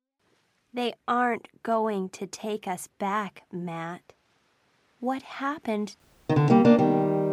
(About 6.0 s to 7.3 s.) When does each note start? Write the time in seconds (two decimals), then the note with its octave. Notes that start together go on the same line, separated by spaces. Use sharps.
6.29 D#3
6.36 D3
6.50 G3 A#3
6.65 A#3 D4
6.79 D#3 G3